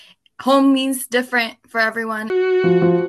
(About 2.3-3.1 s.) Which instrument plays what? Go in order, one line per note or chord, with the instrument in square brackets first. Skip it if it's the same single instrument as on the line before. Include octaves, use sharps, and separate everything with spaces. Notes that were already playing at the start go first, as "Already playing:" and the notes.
Already playing: [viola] F#4
[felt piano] F3
F3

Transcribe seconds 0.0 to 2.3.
home means different for everyone.